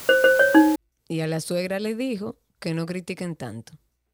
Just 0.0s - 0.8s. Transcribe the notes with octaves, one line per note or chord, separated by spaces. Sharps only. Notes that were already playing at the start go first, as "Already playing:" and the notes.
C5
C5
C#5
D#4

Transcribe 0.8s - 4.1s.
Y a la suegra le dijo que no critiquen tanto,